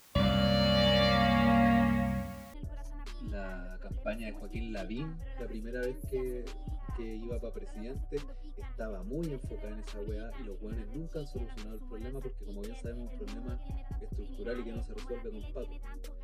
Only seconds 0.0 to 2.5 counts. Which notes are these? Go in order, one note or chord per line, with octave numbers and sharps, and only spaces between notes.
C2 F#2 A#3 C#4 D5